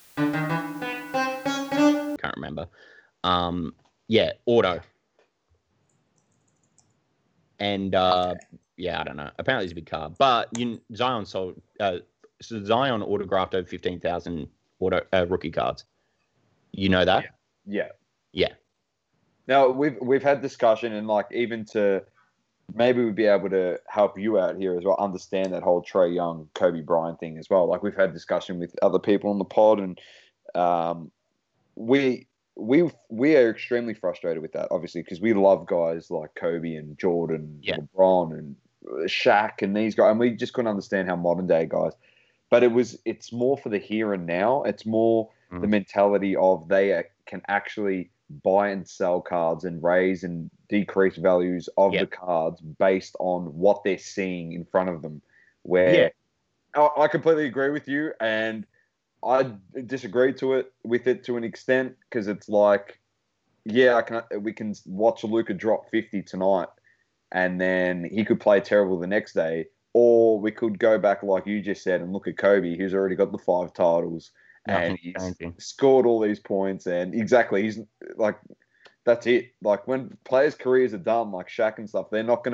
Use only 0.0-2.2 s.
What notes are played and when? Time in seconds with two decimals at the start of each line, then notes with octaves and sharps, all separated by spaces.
0.17 D3
0.33 D#3
0.49 E3
0.82 B3
1.14 C4
1.45 C#4
1.72 C#4
1.77 D4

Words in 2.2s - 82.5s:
Can't remember. Um, yeah, auto. And uh, yeah, I don't know. Apparently, it's a big card, but you, Zion sold. Uh, so Zion autographed over fifteen thousand auto uh, rookie cards. You know that? yeah. Yeah. Now we've we've had discussion and like even to maybe we'd be able to help you out here as well, understand that whole Trae Young, Kobe Bryant thing as well. Like we've had discussion with other people on the pod, and um, we we we are extremely frustrated with that, obviously, because we love guys like Kobe and Jordan, Yeah. LeBron, and Shaq, and these guys, and we just couldn't understand how modern day guys. But it was it's more for the here and now. It's more the Mm. mentality of they can actually buy and sell cards and raise and decrease values of Yeah. the cards based on what they're seeing in front of them. Where Yeah. I, I completely agree with you, and I disagree to it with it to an extent because it's like, yeah, I can we can watch Luka drop fifty tonight, and then he could play terrible the next day, or we could go back like you just said and look at Kobe, who's already got the five titles and he's changing. scored all these points and exactly he's like that's it like when players careers are done like Shaq and stuff they're not going